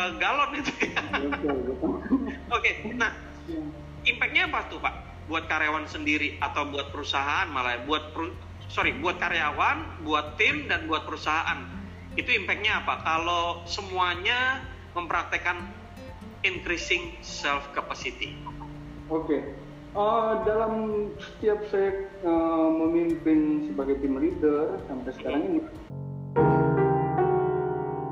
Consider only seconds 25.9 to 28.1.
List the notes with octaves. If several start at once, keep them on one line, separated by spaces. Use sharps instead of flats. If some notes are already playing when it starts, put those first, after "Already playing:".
Already playing: F#1
D#2 C#3 E3 A#4
G4
F#4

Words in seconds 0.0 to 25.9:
galon itu ya. Oke, okay, nah impactnya apa tuh Pak? Buat karyawan sendiri atau buat perusahaan malah buat per, sorry buat karyawan, buat tim dan buat perusahaan itu impactnya apa? Kalau semuanya mempraktekkan increasing self capacity. Oke, okay. uh, eh, dalam setiap saya uh, memimpin sebagai tim leader sampai sekarang ini,